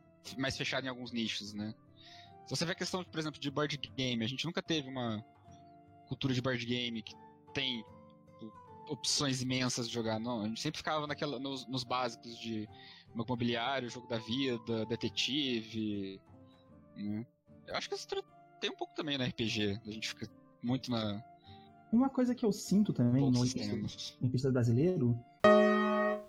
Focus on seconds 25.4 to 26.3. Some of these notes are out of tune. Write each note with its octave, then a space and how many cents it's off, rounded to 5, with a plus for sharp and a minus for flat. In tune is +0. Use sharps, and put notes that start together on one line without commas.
G#3 +35 F#4 +0 D#5 +0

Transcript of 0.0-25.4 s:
mais fechado em alguns nichos, né? Se você vê a questão, por exemplo, de board game, a gente nunca teve uma cultura de board game que tem opções imensas de jogar, não. A gente sempre ficava naquela, nos, nos básicos de mobiliário, jogo da vida, detetive. Né? Eu acho que isso tem um pouco também na RPG. A gente fica muito na. Uma coisa que eu sinto também no RPG brasileiro